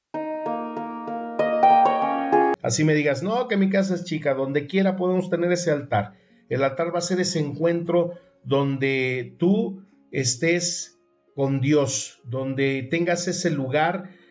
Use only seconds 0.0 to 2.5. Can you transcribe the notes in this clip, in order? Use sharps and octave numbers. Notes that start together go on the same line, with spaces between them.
D#4
A#3
A#3
A#3
A#3 D#5
G5
A#3
C#5
C#4
F4 G#4